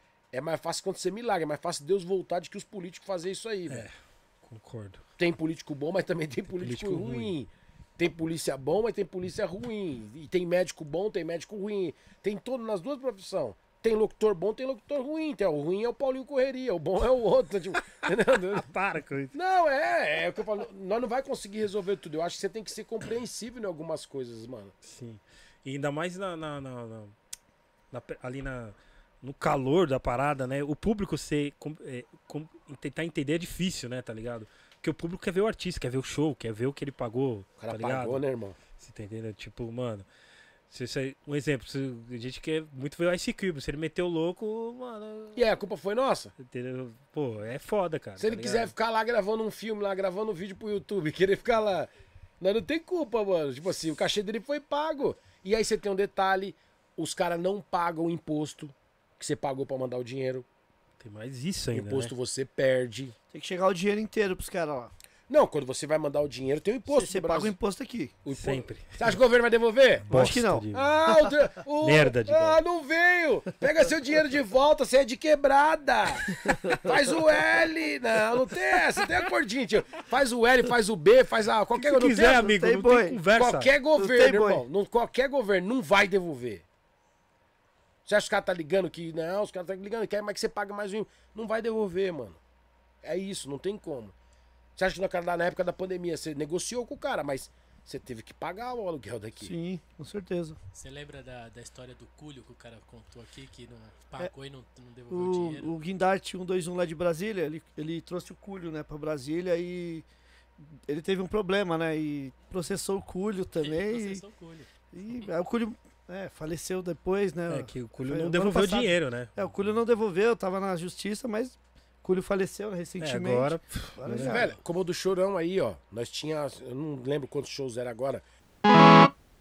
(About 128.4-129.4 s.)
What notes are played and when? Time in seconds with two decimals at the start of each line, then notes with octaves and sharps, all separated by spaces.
128.64 G#3
128.69 B3
128.74 E3
128.79 C#4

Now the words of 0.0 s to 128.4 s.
é mais fácil acontecer milagre. É mais fácil Deus voltar de que os políticos fazer isso aí, velho. Concordo. Tem político bom, mas também tem político, político ruim. Tem polícia bom, mas tem polícia ruim. E tem médico bom, tem médico ruim. Tem todo nas duas profissões. Tem locutor bom, tem locutor ruim. Tem, o ruim é o Paulinho Correria, o bom é o outro. Tipo? Para com isso. Não, é, é o que eu falo. Nós não vai conseguir resolver tudo. Eu acho que você tem que ser compreensível em algumas coisas, mano. Sim. E ainda mais na, na- na- na- ali na, no calor da parada, né? O público ser, com- é, com- tentar entender é difícil, né? Tá ligado? Porque o público quer ver o artista, quer ver o show, quer ver o que ele pagou. O cara tá ligado? pagou, né, irmão? Você tá entendendo? Tipo, mano. Se um exemplo, se, a gente quer muito ver o Ice Cube. Se ele meteu louco, mano. E aí, a culpa foi nossa? Entendeu? Pô, é foda, cara. Se ele tá quiser ligado? ficar lá gravando um filme, lá gravando um vídeo pro YouTube, querer ficar lá. Nós não tem culpa, mano. Tipo assim, o cachê dele foi pago. E aí você tem um detalhe: os caras não pagam o imposto que você pagou pra mandar o dinheiro. Tem mais isso O ainda. imposto né? você perde. Tem que chegar o dinheiro inteiro pros caras lá. Não, quando você vai mandar o dinheiro, tem o imposto. Você, você paga o imposto aqui. O impo- Sempre. Você acha que o governo vai devolver? Acho que não. Bosta de- Ah, o, o- Merda de Ah, não veio! Pega seu dinheiro de volta, você é de quebrada! Faz o L! Não, não tem essa, tem a cordinha, tio. Faz o L, faz o B, faz a. Qualquer Se não tem- quiser, amigo, tem não tem conversa. Qualquer Não tem governo, boi. irmão. Não, qualquer governo não vai devolver. Você acha que os caras tá ligando que. Não, os caras tá ligando que é, mas que você paga mais um. Não vai devolver, mano. É isso, não tem como. Você acha que no cara na época da pandemia você negociou com o cara, mas você teve que pagar o aluguel daqui. Sim, com certeza. Você lembra da, da história do Cúlio que o cara contou aqui, que não pagou e não, não devolveu o dinheiro? O, Guindarte 121 lá de Brasília, ele, ele trouxe o Cúlio, né, pra Brasília e ele teve um problema, né, e processou o Cúlio Ele também. processou o Cúlio. E, e aí o Cúlio é, faleceu depois, né. É que o Cúlio Foi não devolveu o dinheiro, né? É, o Cúlio não devolveu, tava na justiça, mas o Cúlio faleceu né, É, recentemente. agora. Agora já. Velho, como o do Chorão aí, ó. Nós tinha, eu não lembro quantos shows era agora,